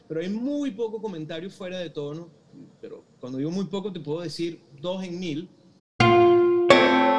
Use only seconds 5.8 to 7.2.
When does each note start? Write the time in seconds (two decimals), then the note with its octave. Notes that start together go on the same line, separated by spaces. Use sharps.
6.00 F4
6.70 A3 C4 C#5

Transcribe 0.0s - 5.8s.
Pero hay muy poco comentario fuera de tono, pero cuando digo muy poco te puedo decir dos en mil,